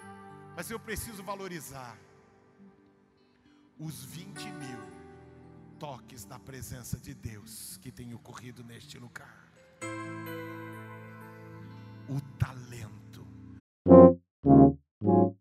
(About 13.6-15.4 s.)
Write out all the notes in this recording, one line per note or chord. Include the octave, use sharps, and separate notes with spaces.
F#2 F3 C4
D#2 C#3 G#3 C#4 F4
G#2 F#3 C#4 F4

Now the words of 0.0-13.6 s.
mas eu preciso valorizar os 20 mil toques da presença de Deus que tem ocorrido neste lugar. O talento